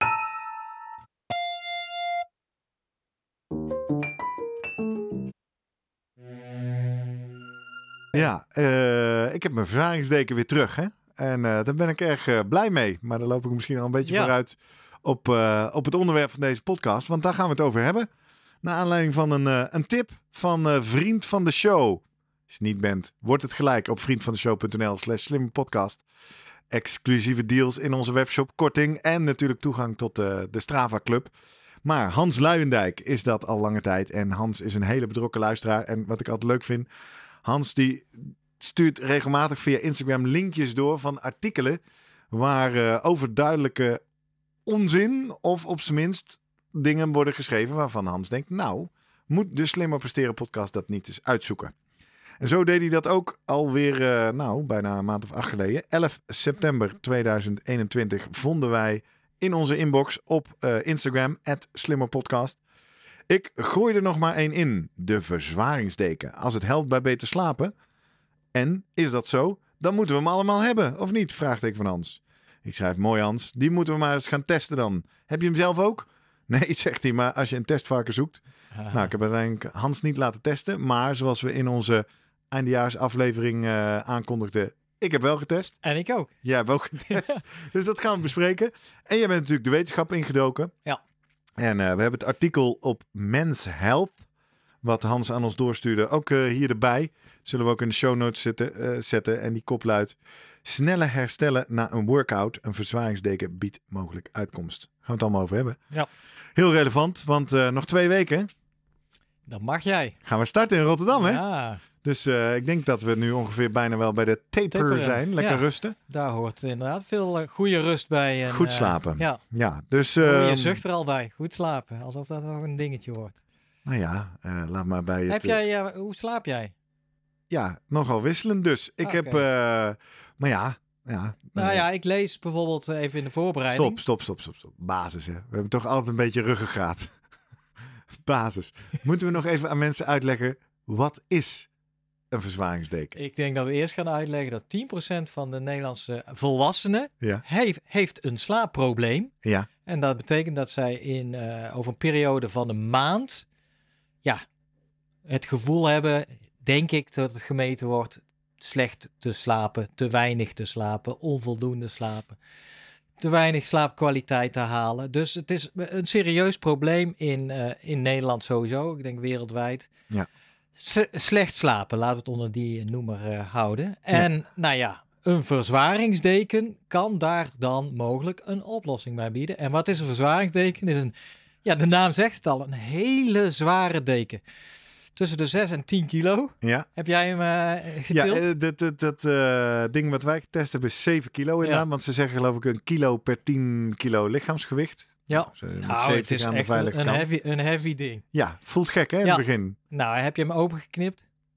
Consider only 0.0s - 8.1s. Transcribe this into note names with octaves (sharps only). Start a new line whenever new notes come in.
A5 A#5 E6 D#7
F5
D#2
C5
D3
D7
B5
A#4
E7
A3
G#4
C2
B2
F6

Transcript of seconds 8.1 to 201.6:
Ja, eh, ik heb mijn verzwaringsdeken weer terug. Hè? En eh, daar ben ik erg eh, blij mee. Maar daar loop ik misschien al een beetje Ja. vooruit op, op het onderwerp van deze podcast. Want daar gaan we het over hebben. Naar aanleiding van een, een tip van vriend van de show. Als je niet bent, wordt het gelijk op vriendvandeshow.nl slash slimme podcast. Exclusieve deals in onze webshop, korting en natuurlijk toegang tot de Strava Club. Maar Hans Luijendijk is dat al lange tijd. En Hans is een hele betrokken luisteraar. En wat ik altijd leuk vind, Hans die stuurt regelmatig via Instagram linkjes door van artikelen waar eh, overduidelijke onzin of op zijn minst dingen worden geschreven waarvan Hans denkt, nou, moet de Slimmer Presteren podcast dat niet eens uitzoeken. En zo deed hij dat ook alweer, eh nou, bijna een maand of acht geleden. 11 september 2021 vonden wij in onze inbox op eh, Instagram, slimmerpodcast. Ik gooi er nog maar één in. De verzwaringsdeken. Als het helpt bij beter slapen. En is dat zo? Dan moeten we hem allemaal hebben, of niet? Vraagteken van Hans. Ik schrijf, mooi Hans, die moeten we maar eens gaan testen dan. Heb je hem zelf ook? Nee, zegt hij, maar als je een testvarken zoekt. Ah, Nou, ik heb uiteindelijk Hans niet laten testen. Maar zoals we in onze eindejaarsaflevering eh aankondigden, ik heb wel getest. En ik ook. Jij hebt ook getest. dus dat gaan we bespreken. En jij bent natuurlijk de wetenschap ingedoken. Ja. En eh, we hebben het artikel op Men's Health, wat Hans aan ons doorstuurde, ook eh, hier erbij. Zullen we ook in de show notes zetten. eh, zetten. En die kop luidt, sneller herstellen na een workout. Een verzwaringsdeken biedt mogelijk uitkomst. Gaan we het allemaal over hebben. Ja. Heel relevant, want nog twee weken Dat mag jij. gaan we starten in Rotterdam. Hè? Ja, Dus eh, ik denk dat we nu ongeveer bijna wel bij de taper Taperen, zijn. Lekker ja. rusten. daar hoort inderdaad veel eh, goede rust bij. En, Goed eh, slapen. ja, Ja, dus... Je ehm, zucht er al bij. Goed slapen. Alsof dat nog een dingetje wordt. Nou ja, laat maar bij het... Heb jij, hoe slaap jij? Ja, nogal wisselend dus. Ik Ah, heb... maar ja, ja. Nou ja, ik lees bijvoorbeeld even in de voorbereiding. Stop, stop, stop, stop, stop. Basis, hè. We hebben toch altijd een beetje ruggengraat. Basis. Moeten we nog even aan mensen uitleggen, wat is een verzwaringsdeken? Ik denk dat we eerst gaan uitleggen dat 10% van de Nederlandse volwassenen Ja, heeft, heeft een slaapprobleem. ja, En dat betekent dat zij in, eh, over een periode van een maand ja, het gevoel hebben, denk ik, dat het gemeten wordt, slecht te slapen, te weinig te slapen, onvoldoende slapen, te weinig slaapkwaliteit te halen. Dus het is een serieus probleem in, eh, in Nederland sowieso, ik denk wereldwijd. Ja. Slecht slapen, laten we het onder die noemer eh, houden. En nou ja, een verzwaringsdeken kan daar dan mogelijk een oplossing bij bieden. En wat is een verzwaringsdeken? Is een, ja, de naam zegt het al, een hele zware deken. tussen de 6 en 10 kilo. Ja, Heb jij hem eh ja getild? eh, dat, dat, dat ding wat wij getest hebben is 7 kilo inderdaad. Ja. Want ze zeggen geloof ik een kilo per 10 kilo lichaamsgewicht. Ja. Dus, Nou, 70 het is echt een heavy, een heavy ding. Ja, voelt gek hè in Ja. het begin. Nou, heb je hem opengeknipt?